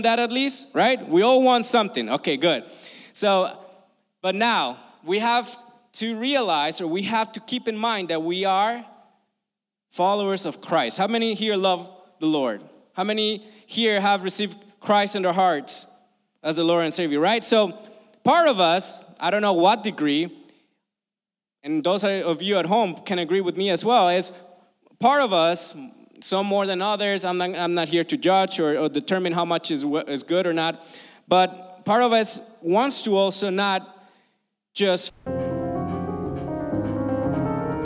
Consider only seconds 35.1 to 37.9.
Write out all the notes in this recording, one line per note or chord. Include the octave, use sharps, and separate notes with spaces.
F#1 F2 C3 F3 C4
E4
F4
F#1 F2 D3 F3 F#4
G4
G#4
D#2 C#3 F3 F#4
D#4
D4
G#1 G#2 E3 C4
C4
C#4
C4
F1 F2 C#3 C#4
D#4
A4
A#4
D#3 A#4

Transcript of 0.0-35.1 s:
that at least, right? We all want something. Okay, good. So, but now we have to realize or we have to keep in mind that we are followers of Christ. How many here love the Lord? How many here have received Christ in their hearts as the Lord and Savior, right? So, part of us, I don't know what degree, and those of you at home can agree with me as well, is part of us, some more than others, I'm not, I'm not here to judge or, or determine how much is, is good or not, but part of us wants to also not just